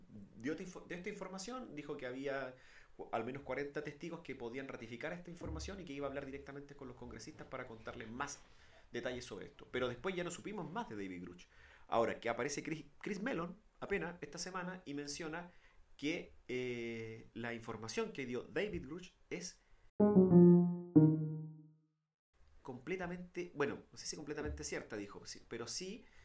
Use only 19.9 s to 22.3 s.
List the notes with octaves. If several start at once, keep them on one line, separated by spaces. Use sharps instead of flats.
G#3
F#3
F3
D#3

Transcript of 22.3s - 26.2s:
completamente, bueno, no sé si completamente cierta, dijo, pero sí